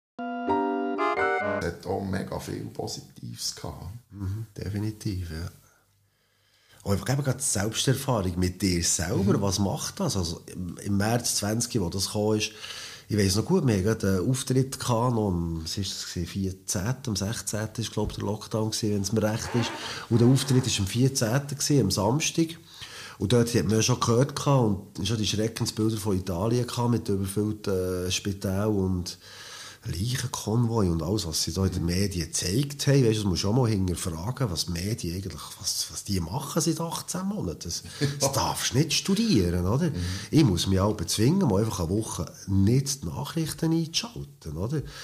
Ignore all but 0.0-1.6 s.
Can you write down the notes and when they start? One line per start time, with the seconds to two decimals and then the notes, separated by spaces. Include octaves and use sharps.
0.19 B3 F5
0.47 D4 G4 A#5
0.98 F4 G#4 E5 F5 D6
1.17 G4 A#4 D5 F#5 E6 F#6 C7
1.41 G2 G#3 D5